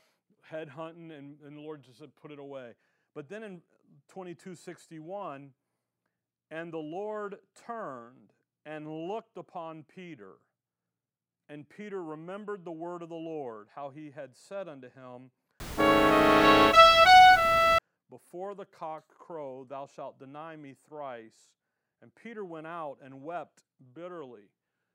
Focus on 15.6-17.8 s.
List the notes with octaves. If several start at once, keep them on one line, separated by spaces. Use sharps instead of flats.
G#2 D#3 A3 C#4 C#5
D#5
C#5
E5
F#5
E5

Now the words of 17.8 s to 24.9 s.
Before the cock crow, thou shalt deny me thrice. And Peter went out and wept bitterly.